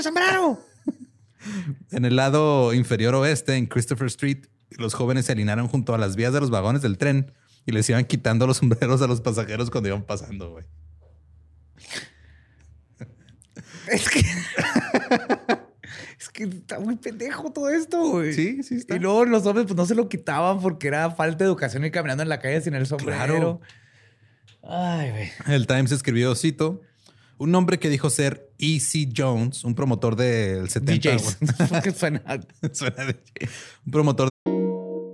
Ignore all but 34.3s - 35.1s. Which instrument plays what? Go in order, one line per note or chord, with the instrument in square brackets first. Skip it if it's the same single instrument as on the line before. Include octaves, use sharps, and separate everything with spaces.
[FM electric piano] F#3 C#4 D#4 E4 A#4